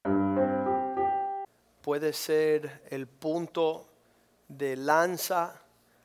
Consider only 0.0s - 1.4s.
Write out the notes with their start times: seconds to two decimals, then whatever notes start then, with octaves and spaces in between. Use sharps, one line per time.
0.05 G2
0.36 C4
0.66 G4
0.97 G4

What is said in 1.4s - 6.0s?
puede ser el punto de lanza